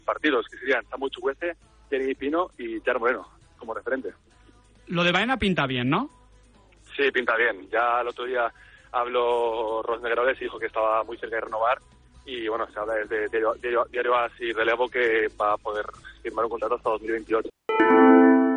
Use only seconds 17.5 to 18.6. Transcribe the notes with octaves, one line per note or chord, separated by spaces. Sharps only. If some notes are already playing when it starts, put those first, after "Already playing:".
A4
E4
C4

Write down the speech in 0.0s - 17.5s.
partidos, que serían Samu Chuguece, Jeremy Pino y Jar Moreno, como referente. Lo de Baena pinta bien, ¿no? Sí, pinta bien. Ya el otro día habló Ros Negroles y dijo que estaba muy cerca de renovar. Y bueno, se habla desde diario, diario así relevo que va a poder firmar un contrato hasta 2028.